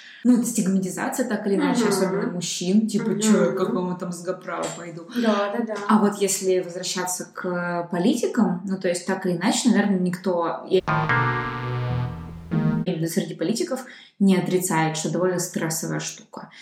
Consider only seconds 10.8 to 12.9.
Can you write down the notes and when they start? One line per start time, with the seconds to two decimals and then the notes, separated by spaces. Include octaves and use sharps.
10.88 A2 D#3 F3
11.09 B2 D3 A3 A#3
11.90 E2
12.51 D#3 E3 G#3 A#3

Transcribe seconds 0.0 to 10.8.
ну, это стигматизация так или иначе, Мгм. особенно мужчин, типа, Мгм. что, к какому там сгоправу пойду. Да, да, да. А вот если возвращаться к политикам, ну то есть так или иначе, наверное, никто, я